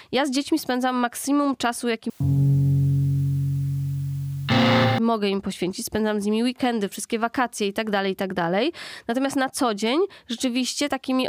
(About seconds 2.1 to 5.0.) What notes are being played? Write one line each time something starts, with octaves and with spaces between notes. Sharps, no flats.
F#2 C#3
A#2 C4